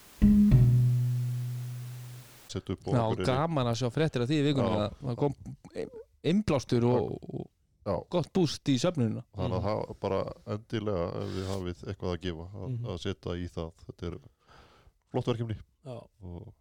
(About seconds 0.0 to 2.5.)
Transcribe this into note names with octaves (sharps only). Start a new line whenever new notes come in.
G#3
B2